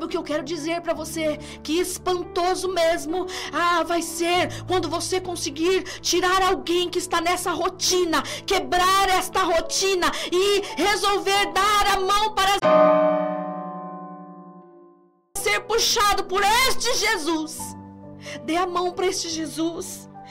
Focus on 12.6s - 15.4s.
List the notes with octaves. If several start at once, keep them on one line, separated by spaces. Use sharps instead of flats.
F3 F#3 D4 D#5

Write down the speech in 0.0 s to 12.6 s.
o que eu quero dizer para você? Que espantoso mesmo. Ah, vai ser quando você conseguir tirar alguém que está nessa rotina, quebrar esta rotina e resolver dar a mão para